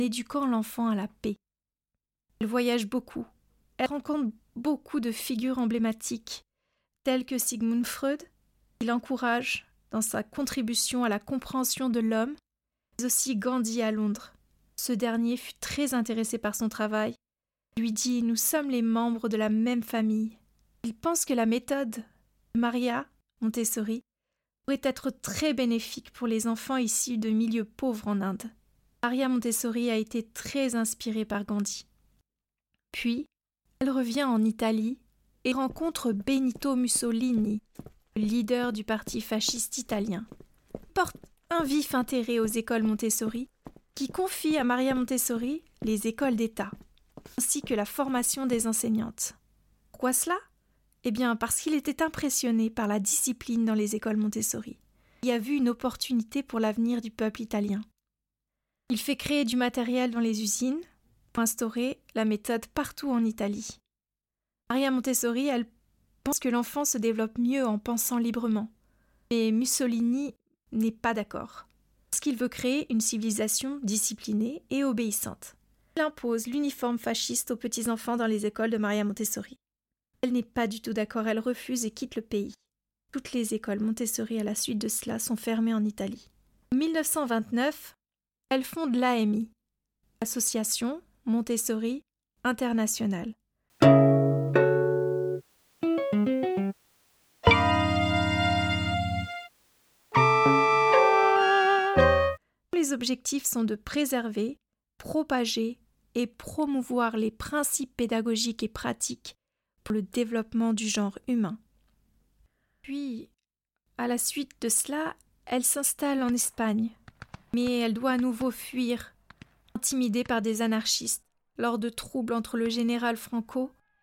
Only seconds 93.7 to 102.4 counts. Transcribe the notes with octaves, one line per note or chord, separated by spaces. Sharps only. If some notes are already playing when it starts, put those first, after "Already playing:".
C#3 E4 A#4 E5
F#4 A4 C#5
E4
C#5
G#3
C4
F#4
G3
F2 G#2 C#4 D#4 A#4 F5 B5 D6
C3 A4 E5 A#5 C#6 D6
C#3
G4 C5 C#5 A#5
F6 G#6
E2 C5 C#5 D#5 G6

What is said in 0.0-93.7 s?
éduquant l'enfant à la paix. Elle voyage beaucoup. Elle rencontre beaucoup de figures emblématiques, telles que Sigmund Freud, qui l'encourage dans sa contribution à la compréhension de l'homme, mais aussi Gandhi à Londres. Ce dernier fut très intéressé par son travail lui dit Nous sommes les membres de la même famille. Il pense que la méthode de Maria Montessori pourrait être très bénéfique pour les enfants issus de milieux pauvres en Inde. Maria Montessori a été très inspirée par Gandhi. Puis, elle revient en Italie et rencontre Benito Mussolini, le leader du parti fasciste italien. Porte un vif intérêt aux écoles Montessori, qui confie à Maria Montessori les écoles d'État ainsi que la formation des enseignantes. Pourquoi cela? Eh bien parce qu'il était impressionné par la discipline dans les écoles Montessori. Il a vu une opportunité pour l'avenir du peuple italien. Il fait créer du matériel dans les usines instaurer la méthode partout en Italie. Maria Montessori, elle pense que l'enfant se développe mieux en pensant librement. Mais Mussolini n'est pas d'accord. Parce qu'il veut créer une civilisation disciplinée et obéissante. Elle impose l'uniforme fasciste aux petits-enfants dans les écoles de Maria Montessori. Elle n'est pas du tout d'accord, elle refuse et quitte le pays. Toutes les écoles Montessori à la suite de cela sont fermées en Italie. En 1929, elle fonde l'AMI, Association Montessori Internationale.